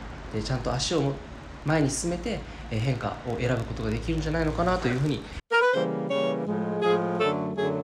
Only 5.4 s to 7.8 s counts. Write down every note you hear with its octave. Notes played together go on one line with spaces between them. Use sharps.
A#4
B4
C#3 E3 G3 A#3 C5
C#3 E3 G3 A#3 C#5
A2 F3 G#3
A2 F3 G#3 G#4
F#2 D3 F#3 A3 A4
F#2 D3 F#3 A3 G#4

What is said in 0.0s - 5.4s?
でちゃんと足を前に進めて、え変化を選ぶことができるんじゃないのかなというふうに、